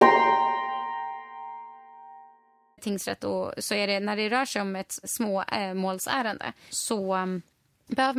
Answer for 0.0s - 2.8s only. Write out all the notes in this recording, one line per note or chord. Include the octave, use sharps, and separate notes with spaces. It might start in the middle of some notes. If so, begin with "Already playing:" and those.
G5 A#5 C6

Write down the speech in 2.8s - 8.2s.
tingsrätt då, så är det när det rör sig om ett småmålsärende eh, så mm, behöver